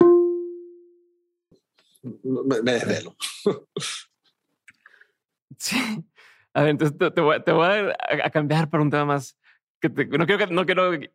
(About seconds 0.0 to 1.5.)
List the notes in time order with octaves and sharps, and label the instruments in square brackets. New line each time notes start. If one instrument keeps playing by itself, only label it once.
[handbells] F4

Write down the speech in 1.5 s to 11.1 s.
me desvelo. Sí. A ver, entonces te, voy, a, cambiar para un tema más que no quiero no quiero